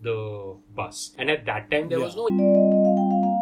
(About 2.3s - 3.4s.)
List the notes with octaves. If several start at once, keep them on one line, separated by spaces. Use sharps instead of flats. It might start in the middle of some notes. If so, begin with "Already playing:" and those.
Already playing: G3 C4 F4
D5
D#5
D#5
F5
G5
F5
A#3 F5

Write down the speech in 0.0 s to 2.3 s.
the bus, and at that time there was no